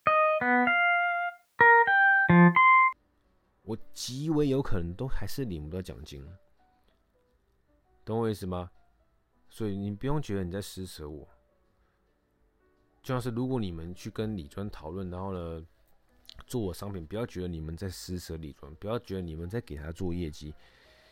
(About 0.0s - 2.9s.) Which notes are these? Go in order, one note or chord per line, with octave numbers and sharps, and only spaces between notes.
D#5
B3
F5
A#4
G5
F3
C6